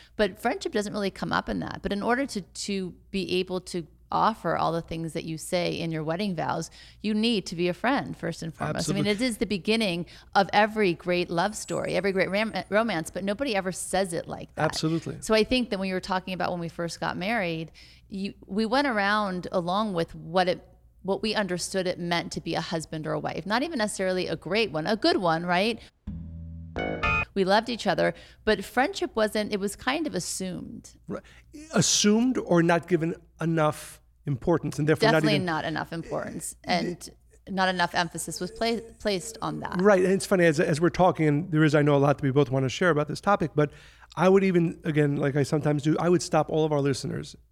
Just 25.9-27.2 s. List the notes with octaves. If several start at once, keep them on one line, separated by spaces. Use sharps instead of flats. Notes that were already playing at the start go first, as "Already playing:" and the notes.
E2
G#1 E2 F#5
E2 A2 A4 D5 F5 D#6